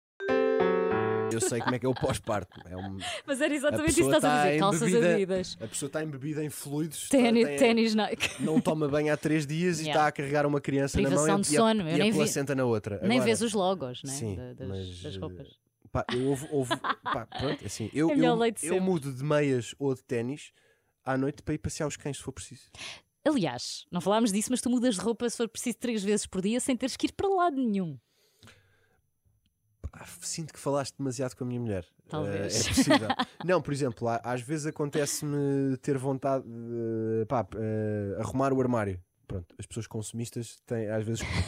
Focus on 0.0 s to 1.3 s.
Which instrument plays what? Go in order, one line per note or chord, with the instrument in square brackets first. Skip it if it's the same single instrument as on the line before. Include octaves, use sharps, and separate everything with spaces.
[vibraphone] G4
[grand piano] C4 [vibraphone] A4
[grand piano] F#3
A2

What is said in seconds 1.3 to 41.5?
Eu sei como é que é o pós-parto. É um, Mas era a exatamente isso que estás a está dizer. Calças embebida- adidas. A pessoa está embebida em fluidos. Ténis, tem- ténis Nike. não toma banho há três dias e Yeah. está a carregar uma criança na mão Privação e, de e a- sono, eu e a, nem vi- placenta na outra. Nem Agora, vês os logos né? Sim, da- das, mas, das eh, roupas. Pá, eu, houve, houve- pá, pronto, assim, eu, É a eu, eu sempre. mudo de meias ou de ténis à noite para ir passear os cães se for preciso. Aliás, não falámos disso, mas tu mudas de roupa se for preciso três vezes por dia sem teres que ir para lado nenhum. Ah, sinto que falaste demasiado com a minha mulher. Talvez. Eh, é possível. não, por exemplo, há- às vezes acontece-me ter vontade de pá, eh, arrumar o armário. Pronto, as pessoas consumistas têm, às vezes